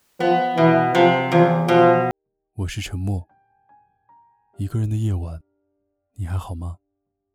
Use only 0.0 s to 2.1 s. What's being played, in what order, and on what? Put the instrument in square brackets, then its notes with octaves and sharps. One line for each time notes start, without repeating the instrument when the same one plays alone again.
[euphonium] F3 [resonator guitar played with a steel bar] B3
[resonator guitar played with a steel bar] B2 [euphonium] E3
[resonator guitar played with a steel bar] C3 [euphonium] F3
[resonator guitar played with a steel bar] E2 [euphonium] F3
[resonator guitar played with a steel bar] B2 [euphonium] F3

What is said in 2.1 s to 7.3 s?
我是沉默。一个人的夜晚，你还好吗？